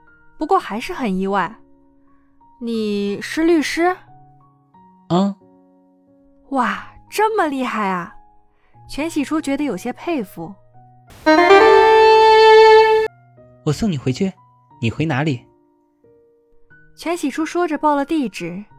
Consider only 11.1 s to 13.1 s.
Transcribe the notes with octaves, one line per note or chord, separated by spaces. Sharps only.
D#4
F4
G4
A4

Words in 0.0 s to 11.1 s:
不过还是很意外。你是律师？嗯。哇，这么厉害啊！全喜初觉得有些佩服。